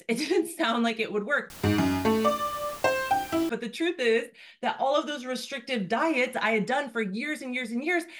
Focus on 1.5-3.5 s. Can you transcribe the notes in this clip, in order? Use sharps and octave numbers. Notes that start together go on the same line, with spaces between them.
G#2
F#2
A3
D5
C5
G5
E4